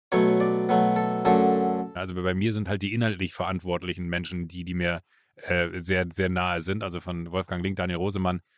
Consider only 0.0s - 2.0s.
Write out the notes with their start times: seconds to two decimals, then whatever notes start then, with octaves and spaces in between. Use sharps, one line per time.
0.12 B2 F#3 A3 C#5
0.40 D5
0.69 B2 F#3 A3
0.96 A4
1.25 F#2 D3 A3 A4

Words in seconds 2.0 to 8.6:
Also bei mir sind halt die inhaltlich verantwortlichen Menschen, die, die mir äh, sehr, sehr nahe sind. Also von Wolfgang Link, Daniel Rosemann,